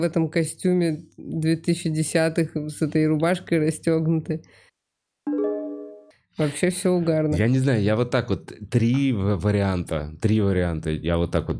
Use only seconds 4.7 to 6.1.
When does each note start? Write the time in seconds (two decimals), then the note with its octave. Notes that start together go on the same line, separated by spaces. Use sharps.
5.27 D4
5.33 B4
5.38 G#4
5.44 D#5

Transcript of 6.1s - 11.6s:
Вообще все угарно. Я не знаю, я вот так вот три варианта, три варианта я вот так вот